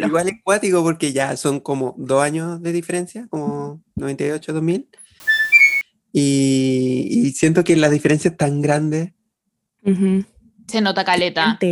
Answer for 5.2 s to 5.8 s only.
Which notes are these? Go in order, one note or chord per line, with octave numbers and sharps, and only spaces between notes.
A6
D7
C#7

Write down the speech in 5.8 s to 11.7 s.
Y, y siento que la diferencia es tan grande. Ujú. Se nota caleta.